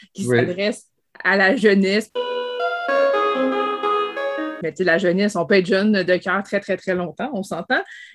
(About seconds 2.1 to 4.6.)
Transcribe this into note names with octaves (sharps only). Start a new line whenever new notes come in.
B4
F5
C#5
G#4
C4
G#4
G#4
C#5
D#4